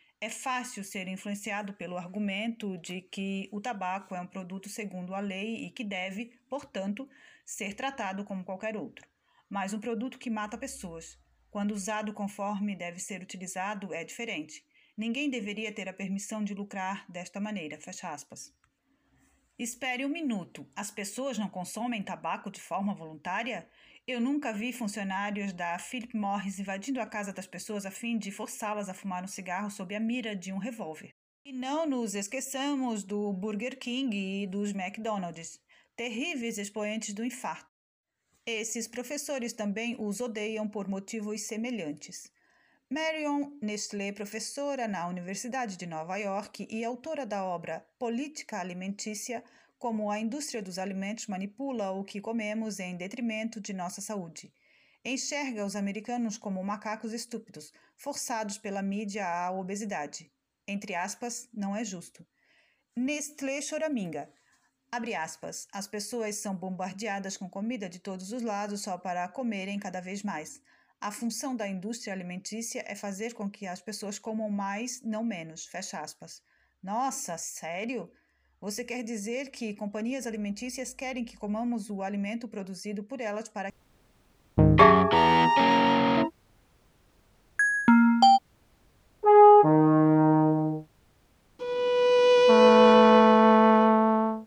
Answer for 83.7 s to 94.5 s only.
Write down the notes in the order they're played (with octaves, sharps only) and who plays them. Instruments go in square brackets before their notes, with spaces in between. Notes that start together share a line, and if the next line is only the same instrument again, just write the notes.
[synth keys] C#2 G#2 D#3
[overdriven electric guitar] F#2 [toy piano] G4 G#4 E5 [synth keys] G#5 A5 D6
[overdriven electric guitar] E3 B3 [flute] A#5
[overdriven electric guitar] A#3 C#4
[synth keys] E4
[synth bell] G#6
A#3
G5
[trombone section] G#4
D#3
[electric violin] B4
[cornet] A3